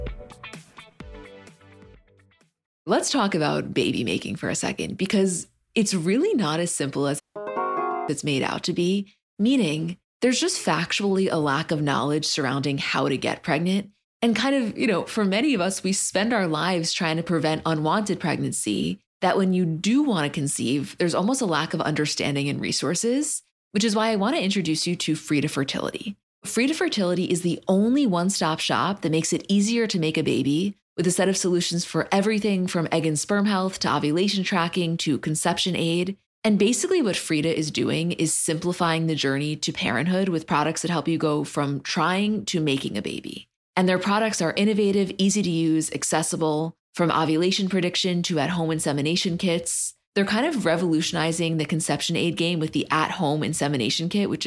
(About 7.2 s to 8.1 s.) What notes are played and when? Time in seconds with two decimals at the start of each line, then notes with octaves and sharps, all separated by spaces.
7.36 G#3
7.47 C5
7.56 C4 F#4 A#4
7.77 C4 F4 G#4
7.91 G#4